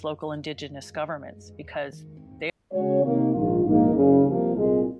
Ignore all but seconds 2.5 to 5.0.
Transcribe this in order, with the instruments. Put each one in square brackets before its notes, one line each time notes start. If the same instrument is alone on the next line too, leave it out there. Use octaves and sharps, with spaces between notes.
[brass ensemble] C#3 G#3 C#4 F#4 C#5
C3 D#3 A#3
A#1 G#2 D#3 A#3 F4
A#1 G#2 D#3 A#3 D#4
F#1 F#2 C#3
C2 C3 F3 A#3
C2 A#2 G#3